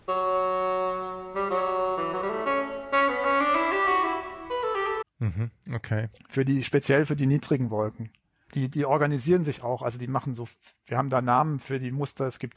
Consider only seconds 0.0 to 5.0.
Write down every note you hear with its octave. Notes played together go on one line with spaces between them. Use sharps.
F#3
G3
F#3
E3
F#3
G3
A3
C#4
C#4
B3
C#4
D4
E4
G4
F#4
E4
B4
A4
G4
A4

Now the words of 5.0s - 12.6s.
Mhm. Okay. Für die, speziell für die niedrigen Wolken. Die, die organisieren sich auch, also die machen so, wir haben da Namen für die Muster, es gibt